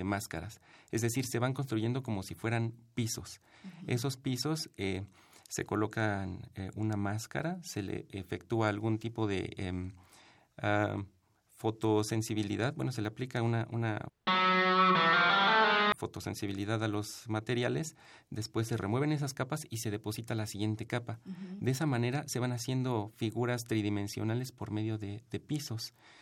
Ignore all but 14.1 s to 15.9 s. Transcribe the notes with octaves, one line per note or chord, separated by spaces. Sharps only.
F#3
E3
F3
G3
A3
G#3